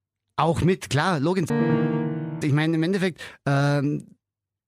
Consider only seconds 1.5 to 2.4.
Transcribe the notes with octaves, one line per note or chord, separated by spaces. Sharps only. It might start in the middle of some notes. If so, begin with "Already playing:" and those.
Already playing: D3 A#3
E3
D#3